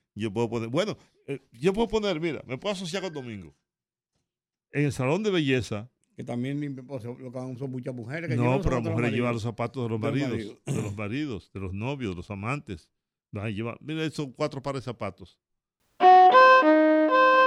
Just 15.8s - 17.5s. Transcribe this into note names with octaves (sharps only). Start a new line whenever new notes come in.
F#4
C5
D#4
C5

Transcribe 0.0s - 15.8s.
yo puedo poner. Bueno, eh, yo puedo poner, mira, me puedo asociar con Domingo. En el salón de belleza, Que también pues, lo que son muchas mujeres. Que no, pero las mujeres llevan los zapatos de los De los maridos, de los maridos, de los novios, de los amantes. Las llevan- mira, son cuatro pares de zapatos,